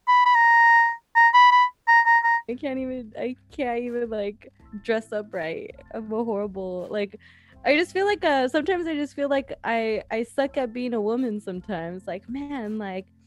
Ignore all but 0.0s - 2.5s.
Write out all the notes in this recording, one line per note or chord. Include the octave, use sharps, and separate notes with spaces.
B5
B5
A#5
A#5
B5
B5
A#5
A#5
A#5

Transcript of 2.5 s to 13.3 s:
I can't even I can't even like dress up right. I'm a horrible like I just feel like uh sometimes I just feel like I I suck at being a woman sometimes. Like, man, like